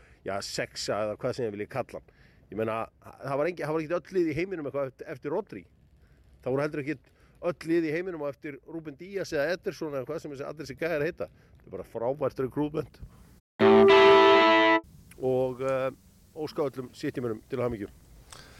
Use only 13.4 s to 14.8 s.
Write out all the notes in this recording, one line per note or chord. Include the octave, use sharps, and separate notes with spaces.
A2 G4
E4 A4